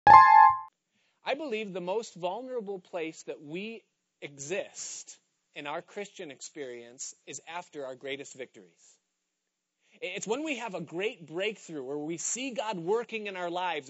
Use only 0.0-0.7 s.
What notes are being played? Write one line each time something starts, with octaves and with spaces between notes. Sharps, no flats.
G#5 A5 C6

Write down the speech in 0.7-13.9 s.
I believe the most vulnerable place that we exist in our Christian experience is after our greatest victories. It's when we have a great breakthrough where we see God working in our lives